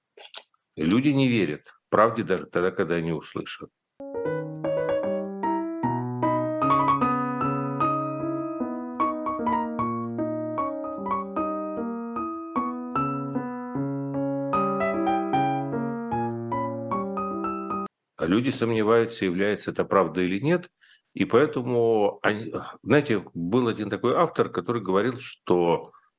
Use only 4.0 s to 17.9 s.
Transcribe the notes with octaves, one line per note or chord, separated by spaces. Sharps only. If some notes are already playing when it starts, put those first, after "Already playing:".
Already playing: C#4
A#4
D#3 B4
D#4 C#5
B4
C#5
G3 C#5
E4 A#5
B2 A#5
D#4 B5
C#3 D#6
C#6
B5
C#6
B3 D#6
C#3 E6
D#4 D#6
E4
B3
D#4 C#6
C#6
A#3
B5
A#5
A#2 C#6
D#4
C#4 C#6
D#6
G3
B5
C#6
D#4 D#6
A#3
E4 D#6
B3 C#6
C#3 E6
B3
C#3
C#4
G3 D#6
E5
E4
G5
C#3 G5
A#3
A#2 G#5
C#4 B5
G3 C#6
D#6
E4
E6
G3 D#6